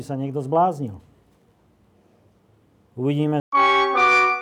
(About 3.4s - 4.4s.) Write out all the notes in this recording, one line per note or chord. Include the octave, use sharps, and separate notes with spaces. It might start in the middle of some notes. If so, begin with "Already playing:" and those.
C#4 G4 C#6
B3 F#4 D6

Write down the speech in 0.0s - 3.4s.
sa niekto zbláznil. Uvidíme,